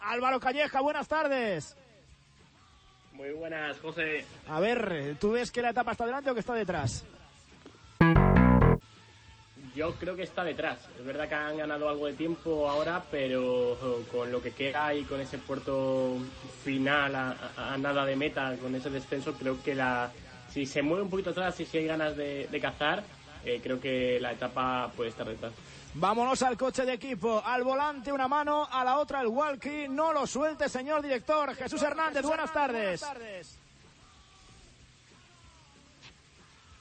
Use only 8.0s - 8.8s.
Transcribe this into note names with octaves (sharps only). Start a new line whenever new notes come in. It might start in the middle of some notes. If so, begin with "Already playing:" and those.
E3
F#1
B1
E1